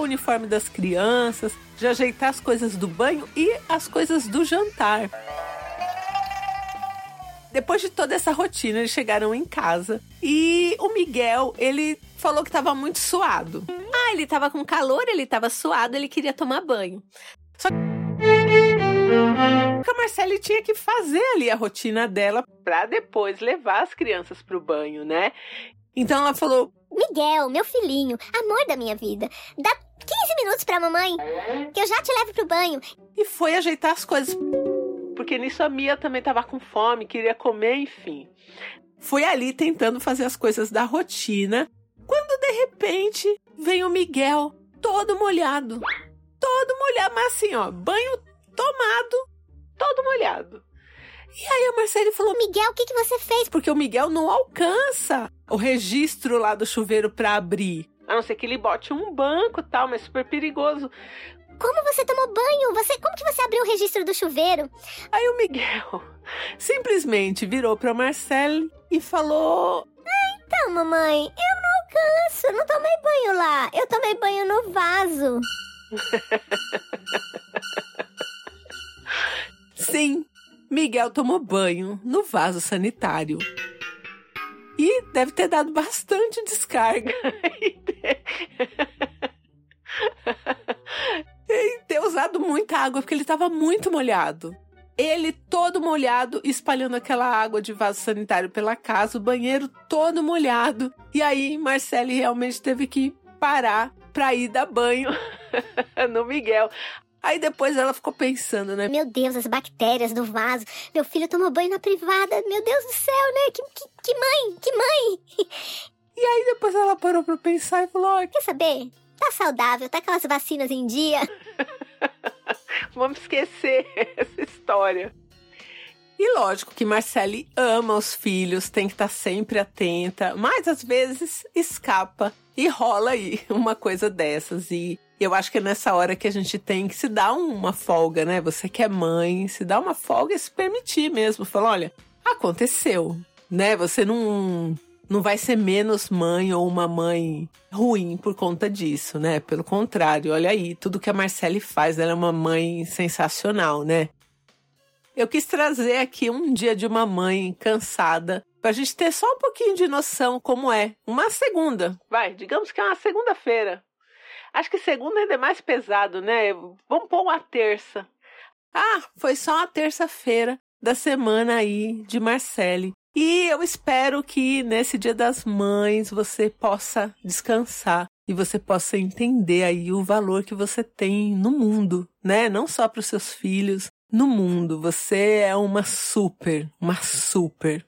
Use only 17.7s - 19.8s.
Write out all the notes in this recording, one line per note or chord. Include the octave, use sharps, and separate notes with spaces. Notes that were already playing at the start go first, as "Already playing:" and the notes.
Already playing: A2 E3
A2 E3 A4
A4
A#2 G4
A#3
A#2 C4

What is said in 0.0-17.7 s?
uniforme das crianças, de ajeitar as coisas do banho e as coisas do jantar. Depois de toda essa rotina, eles chegaram em casa e o Miguel, ele falou que estava muito suado. Ah, ele estava com calor, ele estava suado, ele queria tomar banho. Só